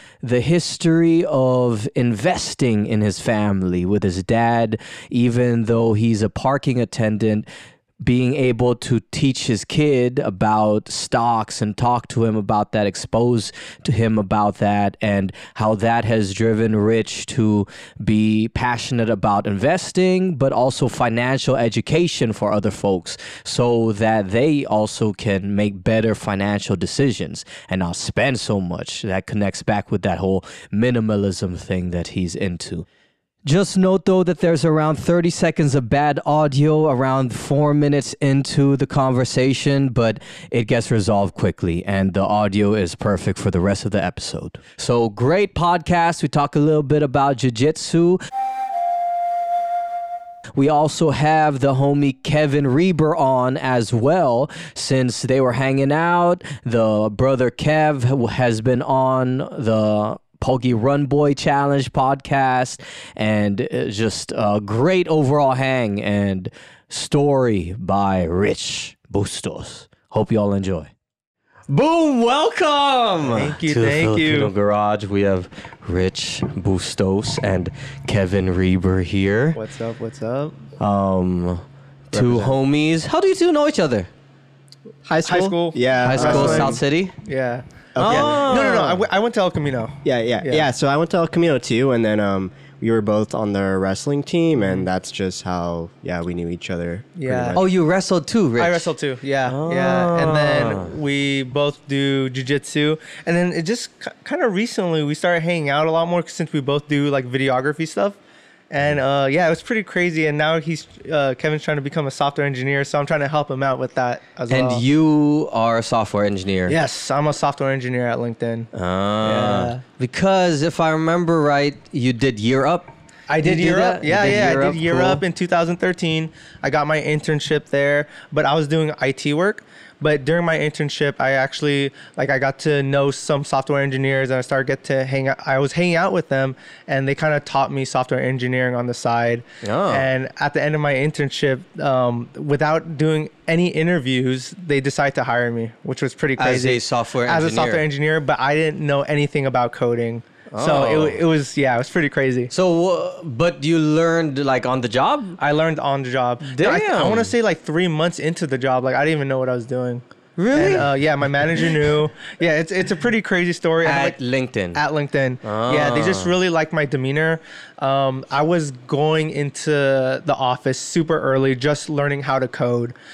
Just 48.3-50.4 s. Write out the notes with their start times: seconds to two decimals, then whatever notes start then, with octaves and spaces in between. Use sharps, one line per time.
48.31 G5
48.72 F5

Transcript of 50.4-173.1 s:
We also have the homie Kevin Reber on as well since they were hanging out. The brother Kev has been on the Pogi Run Boy Challenge podcast, and uh, just a great overall hang and story by Rich Bustos. Hope you all enjoy. Boom! Welcome. Thank you, to the thank Filipino you. Garage. We have Rich Bustos and Kevin Reber here. What's up? What's up? Um, two homies. How do you two know each other? High school. High school. Yeah. High school, wrestling. South City. Yeah. Okay. Oh. No, no, no. I, w- I went to El Camino. Yeah, yeah, Yeah. yeah, So I went to El Camino too, and then um, we were both on the wrestling team, and that's just how yeah we knew each other. Yeah. Oh, you wrestled too, Rich. I wrestled too. Yeah, yeah. And Ah. then we both do jujitsu, and then it just k- kind of recently we started hanging out a lot more since we both do like videography stuff. And uh, yeah, it was pretty crazy. And now he's uh, Kevin's trying to become a software engineer, so I'm trying to help him out with that as And well. you are a software engineer. Yes, I'm a software engineer at LinkedIn. Ah. Yeah. Because if I remember right, you did Year Up. I did You Year that? Up. You Yeah, yeah. I did Year Cool. Up in 2013. I got my internship there, but I was doing IT work. But during my internship, I actually like I got to know some software engineers, and I started get to hang out. I was hanging out with them, and they kind of taught me software engineering on the side. Oh. And at the end of my internship, um, without doing any interviews, they decided to hire me, which was pretty crazy. As a software as a software engineer, but I didn't know anything about coding. So Oh. it, it was yeah, it was pretty crazy. So, but you learned like on the job? I learned on the job. I, Damn. want to say like three months into the job, like I didn't even know what I was doing. Really? And, uh, yeah, my manager knew. Yeah, it's it's a pretty crazy story. At like, LinkedIn. at LinkedIn. Yeah, they just really liked my demeanor. Um, I was going into the office super early, just learning how to code,